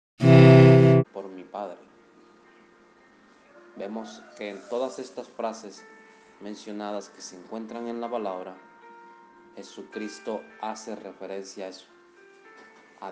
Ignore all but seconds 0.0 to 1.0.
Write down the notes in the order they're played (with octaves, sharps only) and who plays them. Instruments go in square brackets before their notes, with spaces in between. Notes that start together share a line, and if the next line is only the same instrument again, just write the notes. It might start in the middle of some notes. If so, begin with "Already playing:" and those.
[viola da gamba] C3 E3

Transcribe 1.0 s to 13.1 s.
por mi Padre. Vemos que en todas estas frases mencionadas que se encuentran en la palabra, Jesucristo hace referencia a eso, a